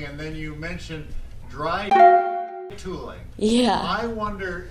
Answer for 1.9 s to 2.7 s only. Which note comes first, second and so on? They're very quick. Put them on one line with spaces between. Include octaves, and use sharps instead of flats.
G5 F#4 F5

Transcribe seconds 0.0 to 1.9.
and then you mentioned dry